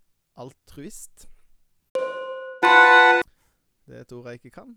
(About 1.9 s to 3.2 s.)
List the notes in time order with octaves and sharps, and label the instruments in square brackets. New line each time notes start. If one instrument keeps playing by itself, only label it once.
[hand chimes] C5
[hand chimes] F4 C6 [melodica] B4 F#5 A5